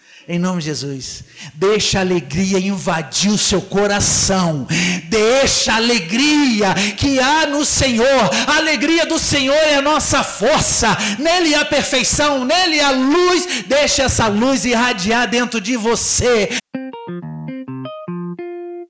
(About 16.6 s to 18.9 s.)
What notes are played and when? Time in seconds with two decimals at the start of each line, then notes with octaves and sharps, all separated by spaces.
16.75 C4
16.93 A#4
17.08 F3
17.22 D#2
17.48 C4
17.68 C3
17.85 D#5
18.08 F3
18.39 F4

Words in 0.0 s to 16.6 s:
Em nome de Jesus. Deixa a alegria invadir o seu coração. Deixa a alegria que há no Senhor. A alegria do Senhor é a nossa força. Nele há perfeição, nele há luz. Deixa essa luz irradiar dentro de você.